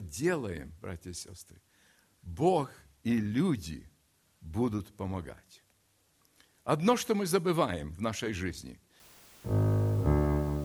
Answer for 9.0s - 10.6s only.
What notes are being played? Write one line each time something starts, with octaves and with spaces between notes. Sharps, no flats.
G#1
D2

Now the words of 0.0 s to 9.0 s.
делаем, братья и сестры, Бог и люди будут помогать. Одно, что мы забываем в нашей жизни,